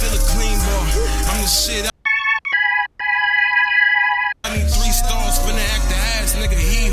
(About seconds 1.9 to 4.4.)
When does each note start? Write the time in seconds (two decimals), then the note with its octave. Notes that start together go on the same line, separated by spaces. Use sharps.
2.05 A5 C#6
2.45 C#6
2.52 G#5 B5
2.99 G#5 B5